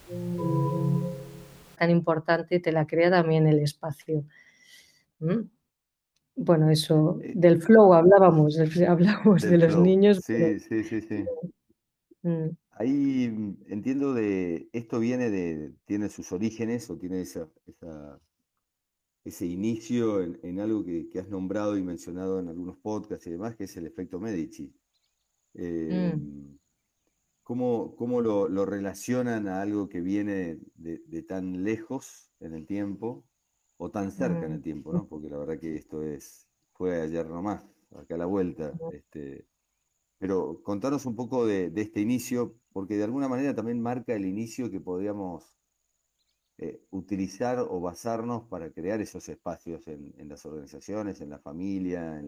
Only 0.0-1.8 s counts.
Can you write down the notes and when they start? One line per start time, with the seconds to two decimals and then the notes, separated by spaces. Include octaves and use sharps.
0.09 A#2 F3
0.39 C#3 E3 E4
0.71 C#3 F3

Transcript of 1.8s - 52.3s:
tan importante, te la crea también el espacio. ¿Mm? Bueno, eso, eh, del flow hablábamos, hablábamos de los niños. Sí, sí, sí, sí. Mm. Ahí mm, entiendo de, esto viene de, tiene sus orígenes o tiene esa, ese inicio en, algo que, has nombrado y mencionado en algunos podcasts y demás, que es el efecto Medici. Eh, ¿Cómo, lo, relacionan a algo que viene de, tan lejos en el tiempo o tan cerca en el tiempo, ¿no? Porque la verdad que esto es, fue ayer nomás, acá a la vuelta. Este, pero contanos un poco de, este inicio, porque de alguna manera también marca el inicio que podríamos eh, utilizar o basarnos para crear esos espacios en, las organizaciones, en la familia, en,